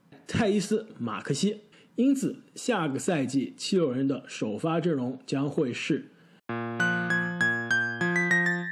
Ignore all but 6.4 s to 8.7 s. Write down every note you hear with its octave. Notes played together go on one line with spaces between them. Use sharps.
A#2
F3 F#6
F3 G#6
A#2 G#6
A#2 G6
F3 G#6
B6
F3 A#6
A6